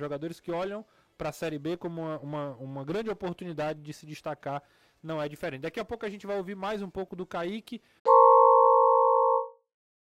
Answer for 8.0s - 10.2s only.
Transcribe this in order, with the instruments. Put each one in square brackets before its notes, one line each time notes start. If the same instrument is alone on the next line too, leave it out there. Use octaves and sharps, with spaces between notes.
[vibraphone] A#4 C5 A5 A#5 C6 C#6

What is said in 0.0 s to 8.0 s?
Jogadores que olham para a Série B como uma, uma, uma, grande oportunidade de se destacar, não é diferente. Daqui a pouco a gente vai ouvir mais um pouco do Kaique,